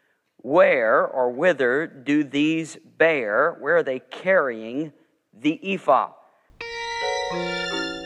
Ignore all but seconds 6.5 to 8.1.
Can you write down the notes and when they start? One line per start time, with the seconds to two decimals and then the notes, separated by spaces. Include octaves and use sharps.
6.61 A#4 B6
7.01 A4 B4 C#5 F#5
7.30 F3 F4 C5 F6 A6
7.71 C#4 E4 G4